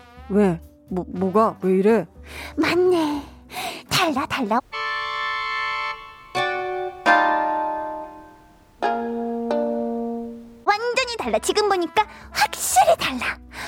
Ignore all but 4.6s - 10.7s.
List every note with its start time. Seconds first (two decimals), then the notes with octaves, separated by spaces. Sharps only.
4.73 A4 D5 A5 C6 C#6
6.35 F#4 D5 G5
7.06 G3 D#4 F4 A5
8.83 A#3 F4 G#4 A#4
9.51 D4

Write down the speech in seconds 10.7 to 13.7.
완전히 달라. 지금 보니까 확실히 달라.